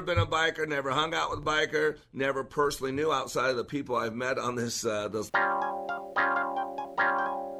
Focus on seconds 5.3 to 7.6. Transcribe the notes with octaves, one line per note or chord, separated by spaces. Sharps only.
G3 C#4 F4 A#5
G#5
F5
G3 C#4 F4 D#5
F5
G5
G#5
G3 C#4 F4 A#5
G5
G#5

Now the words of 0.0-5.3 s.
been a biker, never hung out with a biker, never personally knew outside of the people I've met on this uh, those